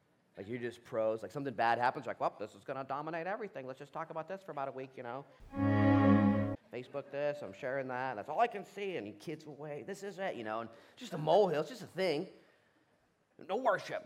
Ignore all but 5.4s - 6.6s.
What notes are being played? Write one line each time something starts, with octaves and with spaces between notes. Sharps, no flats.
G#2 C#4